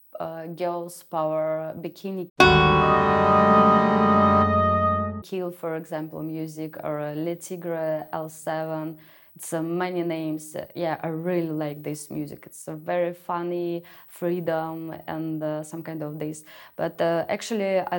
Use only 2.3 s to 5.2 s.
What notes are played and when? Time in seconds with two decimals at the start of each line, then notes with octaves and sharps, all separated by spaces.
2.40 G#1 D#2 D3 G3 F#4
2.81 F#2 G#3 A3 D#5